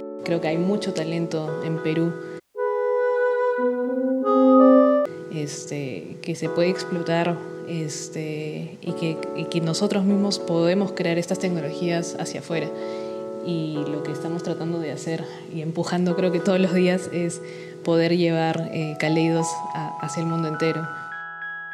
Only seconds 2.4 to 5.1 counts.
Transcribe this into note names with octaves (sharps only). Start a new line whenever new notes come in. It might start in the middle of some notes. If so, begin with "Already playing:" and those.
G#4 B4
B3
C4
C4 G#4
D5